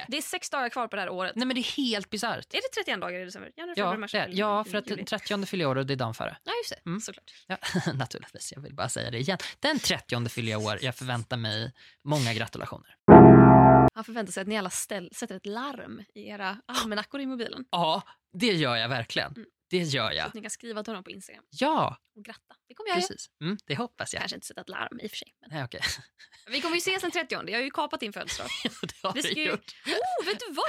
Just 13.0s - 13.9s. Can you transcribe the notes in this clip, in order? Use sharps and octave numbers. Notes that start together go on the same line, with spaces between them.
C2 C3 F3 G#3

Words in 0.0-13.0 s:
Det är sex dagar kvar på det här året. Nej men det är helt bisarrt. Är det 31 dagar i december? Januari, Ja, februari, mars, det, ja, för att den 30 fyller jag år och det är dagen före. Ja, just det. Mm. Såklart. Ja, naturligtvis, jag vill bara säga det igen. Den 30 fyller jag år, jag förväntar mig många gratulationer.